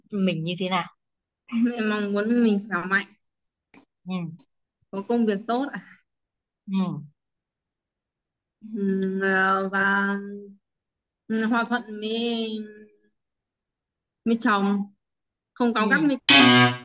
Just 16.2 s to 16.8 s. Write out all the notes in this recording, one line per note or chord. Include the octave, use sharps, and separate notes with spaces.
C#3
B2